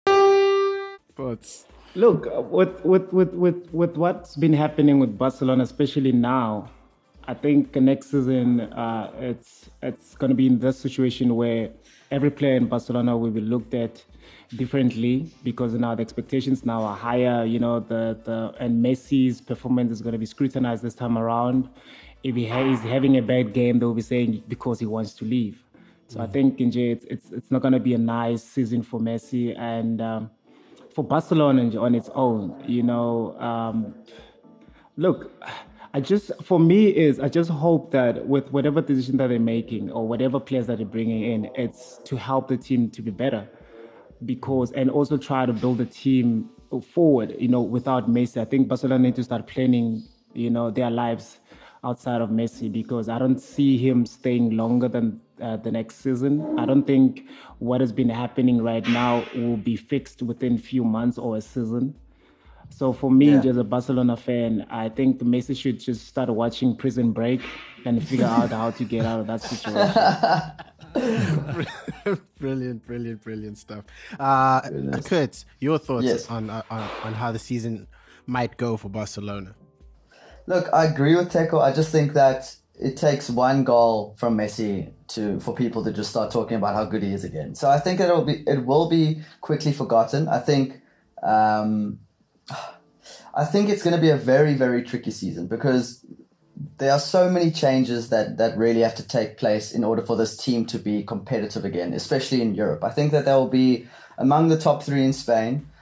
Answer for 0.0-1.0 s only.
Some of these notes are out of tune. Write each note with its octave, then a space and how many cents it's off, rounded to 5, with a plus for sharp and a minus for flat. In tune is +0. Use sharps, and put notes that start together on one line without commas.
G4 +5